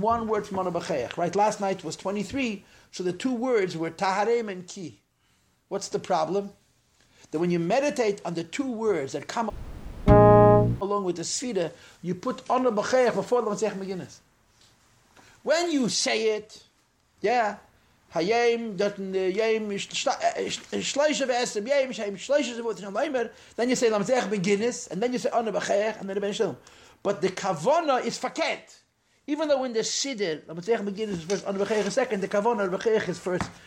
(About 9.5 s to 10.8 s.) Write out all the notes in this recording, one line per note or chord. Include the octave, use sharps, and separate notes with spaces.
A#1 G#3 D4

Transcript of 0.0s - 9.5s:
one word from Anabachech. Right? Last night was 23, so the two words were Taharem and Ki. What's the problem? That when you meditate on the two words that come